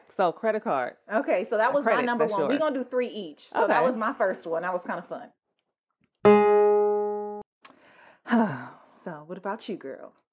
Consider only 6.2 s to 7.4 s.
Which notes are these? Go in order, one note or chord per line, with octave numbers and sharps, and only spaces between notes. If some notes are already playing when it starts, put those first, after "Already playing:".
G#3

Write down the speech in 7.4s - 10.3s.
so what about you, girl?